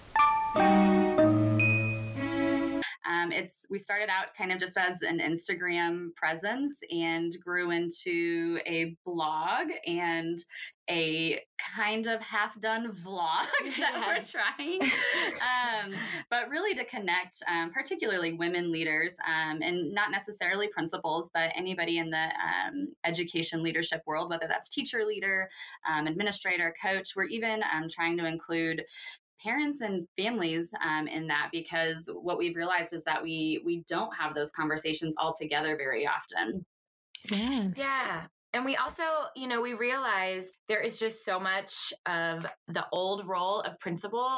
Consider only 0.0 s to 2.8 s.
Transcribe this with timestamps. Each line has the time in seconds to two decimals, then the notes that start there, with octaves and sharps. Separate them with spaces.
0.16 A5 D6
0.56 G3 D#4 F#4 D#5 G5
1.18 A2 D#4 D#5
1.60 D#7
2.16 C#4 E4